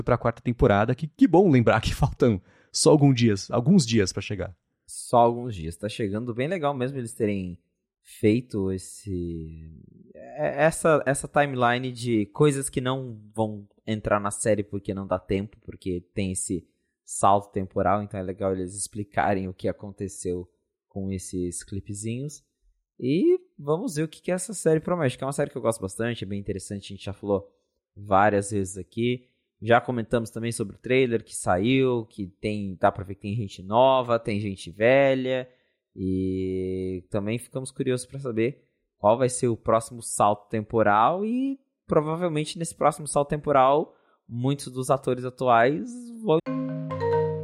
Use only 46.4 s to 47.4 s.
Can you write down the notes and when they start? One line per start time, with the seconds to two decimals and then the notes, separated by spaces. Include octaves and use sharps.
46.46 D#3 C4 C5
46.69 D#3
46.90 G2 C5 C6
47.00 A#4 A#5
47.11 D#3 A#4 A#5